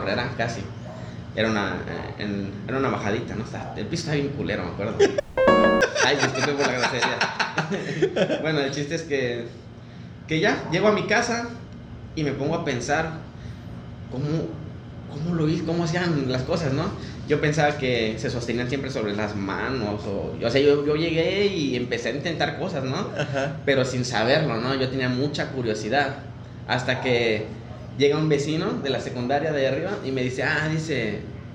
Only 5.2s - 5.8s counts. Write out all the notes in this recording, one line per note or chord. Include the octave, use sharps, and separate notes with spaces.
C5
A2 F#3 A#3 D#4 C#5
C#5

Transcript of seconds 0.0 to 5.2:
horrera, casi. Era una, eh, en- era una bajadita, ¿no? Está- el piso está bien culero, me acuerdo.